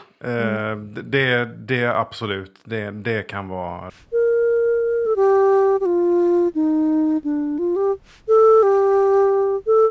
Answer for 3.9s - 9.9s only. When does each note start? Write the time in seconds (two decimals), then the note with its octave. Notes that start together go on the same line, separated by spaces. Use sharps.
4.12 A#4
5.06 A4
5.16 G4
5.80 G4
5.86 F4
6.55 D#4
7.24 D4
7.59 F4
7.76 G4
8.28 A4
8.63 G4
9.67 A4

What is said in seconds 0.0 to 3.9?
Mm. Det, det absolut, det, det kan vara